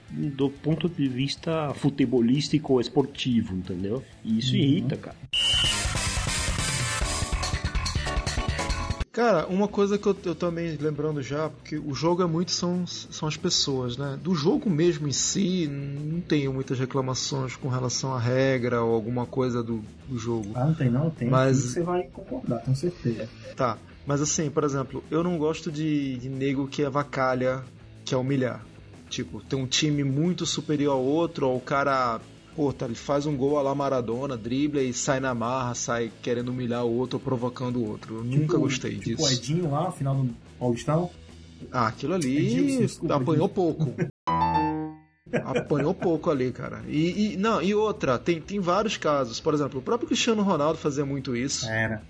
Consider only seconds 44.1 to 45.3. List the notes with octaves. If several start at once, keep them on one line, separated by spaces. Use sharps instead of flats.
E2 B5
A5
D#3 A5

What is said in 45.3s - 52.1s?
apanhou pouco ali, cara. E, e, não, e outra, tem, tem vários casos. Por exemplo, o próprio Cristiano Ronaldo fazia muito isso. Era.